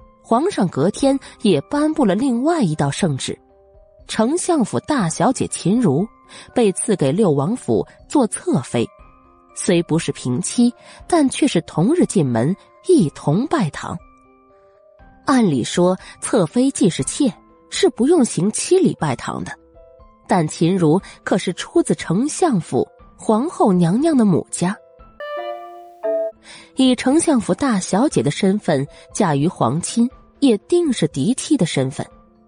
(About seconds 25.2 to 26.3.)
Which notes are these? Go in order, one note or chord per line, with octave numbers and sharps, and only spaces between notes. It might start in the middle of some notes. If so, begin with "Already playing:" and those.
Already playing: D5
F4 C5 F5
D4 A4 E5 A5